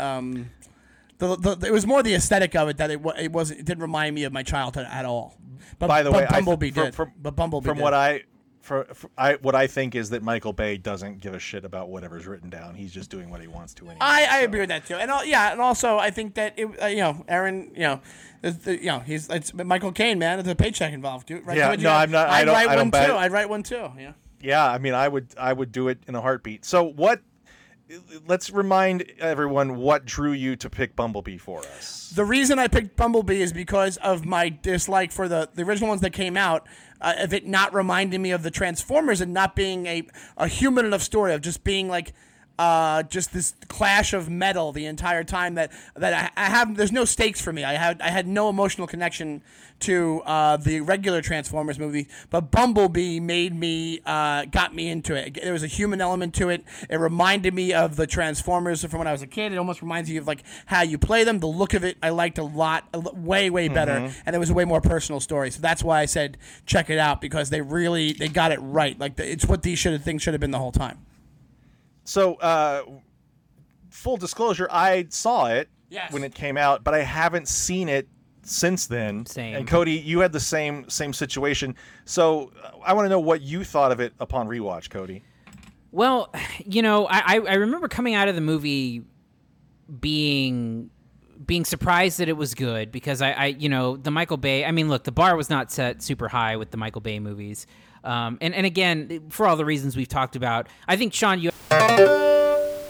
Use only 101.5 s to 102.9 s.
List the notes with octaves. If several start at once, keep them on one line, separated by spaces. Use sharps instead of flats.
D#3
A3
A#3
G3
D4